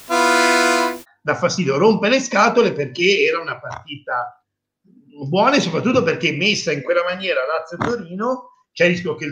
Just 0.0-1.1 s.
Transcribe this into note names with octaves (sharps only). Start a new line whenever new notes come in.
B3 E4 F4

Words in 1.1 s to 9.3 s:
da fastidio, rompe le scatole perché era una partita buona e soprattutto perché messa in quella maniera Lazio Torino c'è il rischio che il